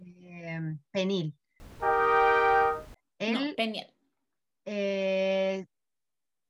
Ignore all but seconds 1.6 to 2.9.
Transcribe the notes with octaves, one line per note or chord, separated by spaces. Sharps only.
D#4 G4 A#4 D#5 G5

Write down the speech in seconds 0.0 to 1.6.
Eh, Penil.